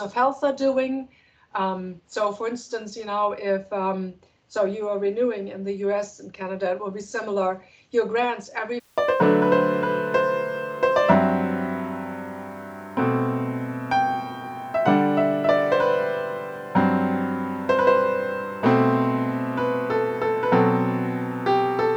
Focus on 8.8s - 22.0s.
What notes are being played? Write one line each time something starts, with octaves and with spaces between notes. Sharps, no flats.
D5
C5
D3 F#3 A3 D4 B4
B4
C5
B4
C5
C5
D5
G2 F#3 C4 E5
B2 A3 C4
G5
E5
D3 G3 D4 F#5
E5
E5
D5
C5
B4
G2 F#3 C4
C5
B4
C5
B2 A3 C4
B4
A4
A4
B4
B2 F#3 C4 A4
G4
A4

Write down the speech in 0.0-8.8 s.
of Health are doing. Um, so, for instance, you know, if um, so, you are renewing in the U.S. and Canada, it will be similar. Your grants every